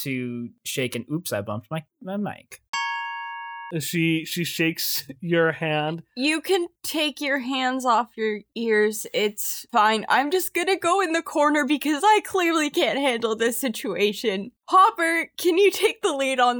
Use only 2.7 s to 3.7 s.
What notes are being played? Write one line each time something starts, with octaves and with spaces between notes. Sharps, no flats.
A#5 C#6 G#6 C#7 F7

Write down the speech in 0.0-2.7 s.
to shake and oops, I bumped my, my mic.